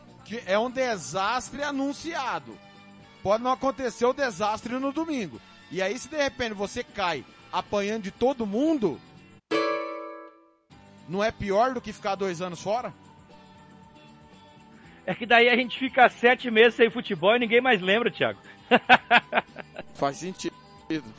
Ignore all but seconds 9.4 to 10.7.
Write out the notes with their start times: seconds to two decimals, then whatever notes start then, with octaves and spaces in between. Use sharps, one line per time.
9.51 E4 A4 B4 C#5 D5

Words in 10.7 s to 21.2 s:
não é pior do que ficar dois anos fora? É que daí a gente fica sete meses sem futebol e ninguém mais lembra, Thiago. Faz sentido.